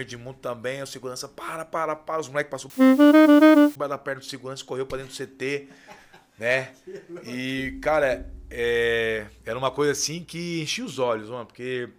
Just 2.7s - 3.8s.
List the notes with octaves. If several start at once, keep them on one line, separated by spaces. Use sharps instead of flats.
C4
D4
D#4
D4
D#4
D4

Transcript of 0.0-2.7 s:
o Edmundo também, o segurança, para, para, para. Os moleques passou